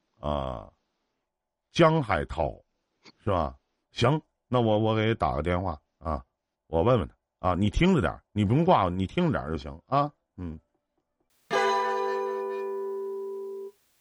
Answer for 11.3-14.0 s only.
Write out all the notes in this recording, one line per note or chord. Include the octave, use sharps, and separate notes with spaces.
A3 G4 B4